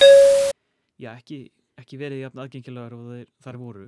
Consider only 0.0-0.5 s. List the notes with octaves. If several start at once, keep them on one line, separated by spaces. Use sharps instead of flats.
C#5